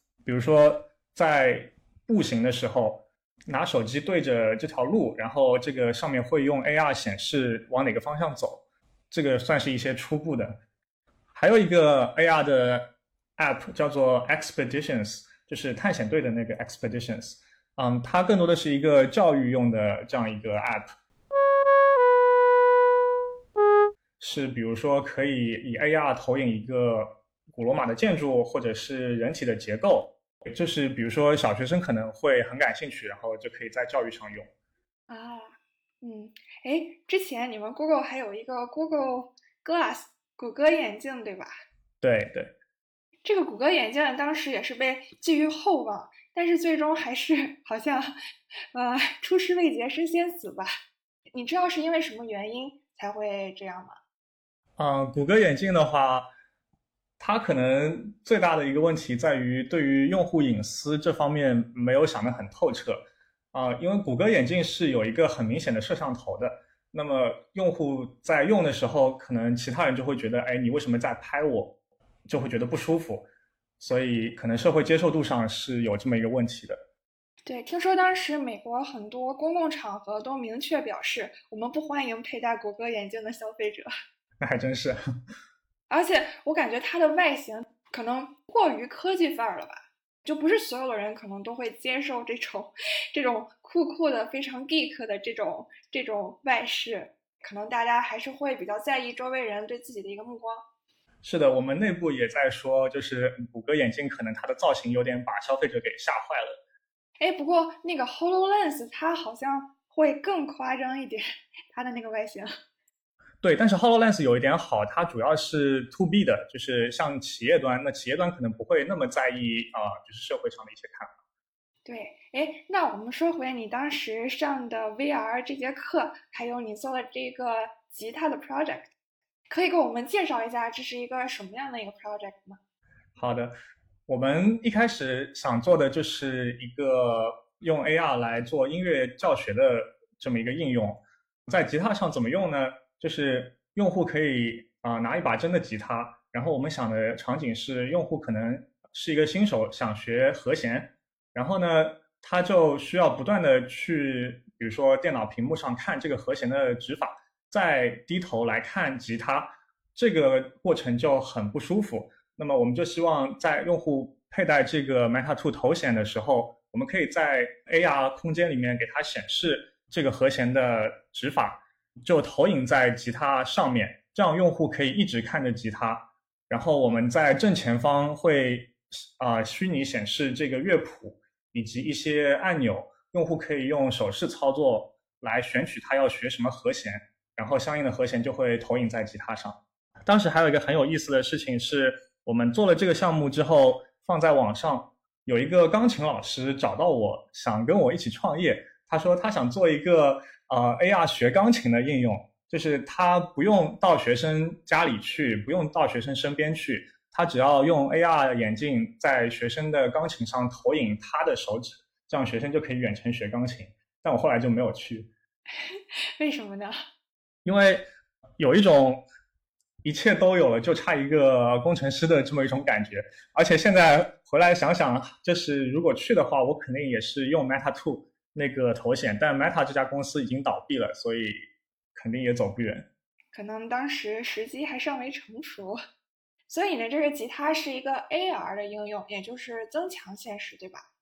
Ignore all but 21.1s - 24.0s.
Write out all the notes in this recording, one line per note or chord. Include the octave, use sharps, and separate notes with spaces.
C#5
C#5
B4
G#4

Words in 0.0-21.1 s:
比如说在步行的时候，拿手机对着这条路，然后这个上面会用 AR 显示往哪个方向走，这个算是一些初步的。还有一个 AR 的 App 叫做 Expeditions，就是探险队的那个 Expeditions。嗯，它更多的是一个教育用的这样一个 app，